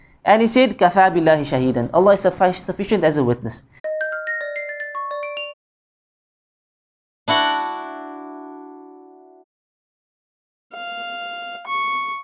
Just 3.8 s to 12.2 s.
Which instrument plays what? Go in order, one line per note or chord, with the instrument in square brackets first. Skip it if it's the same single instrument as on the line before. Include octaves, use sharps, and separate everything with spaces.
[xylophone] D#5
G6
F6
A#6
D5
C7
A6
A6
C#6
D5
D7
F7
[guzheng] D4 E4 F#4 F#5
[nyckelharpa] F5
C#6